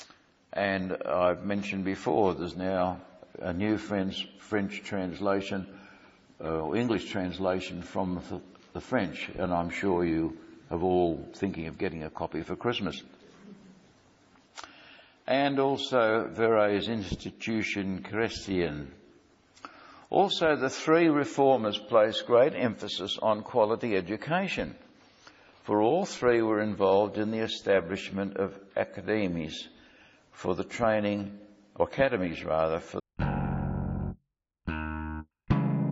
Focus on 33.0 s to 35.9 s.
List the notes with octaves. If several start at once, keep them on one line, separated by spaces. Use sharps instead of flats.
F#1 D2
D#2
C#3 E3 G3 G#3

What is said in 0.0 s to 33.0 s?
and I've mentioned before there's now a new French, French translation, uh, or English translation from the, the French, and I'm sure you are all thinking of getting a copy for Christmas. And also Viret's Institution Chrétien. Also, the three reformers placed great emphasis on quality education for all three were involved in the establishment of academies for the training, or academies rather, for